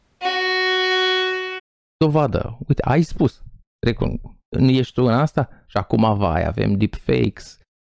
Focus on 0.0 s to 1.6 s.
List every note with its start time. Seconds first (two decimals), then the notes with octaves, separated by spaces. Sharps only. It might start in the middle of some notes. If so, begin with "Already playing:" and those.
0.22 F#4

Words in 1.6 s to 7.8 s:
dovadă. Uite, ai spus, recun, ești tu în asta și acum vai, avem deepfakes,